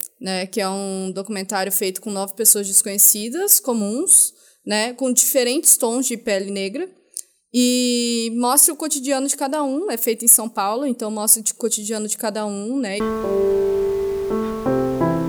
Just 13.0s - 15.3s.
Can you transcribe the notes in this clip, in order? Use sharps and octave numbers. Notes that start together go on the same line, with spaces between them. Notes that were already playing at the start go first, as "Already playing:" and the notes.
Already playing: A3
G3
A3
C3 C4
E3 E4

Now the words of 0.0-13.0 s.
né? Que é um documentário feito com nove pessoas desconhecidas, comuns, né? Com diferentes tons de pele negra. E mostra o cotidiano de cada um, é feito em São Paulo, então mostra o cotidiano de cada um, né?